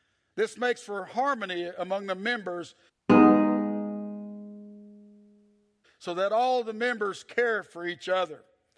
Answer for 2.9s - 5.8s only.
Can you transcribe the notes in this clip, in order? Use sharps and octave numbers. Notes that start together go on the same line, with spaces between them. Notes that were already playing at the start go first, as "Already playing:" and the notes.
G#3 B3 D#4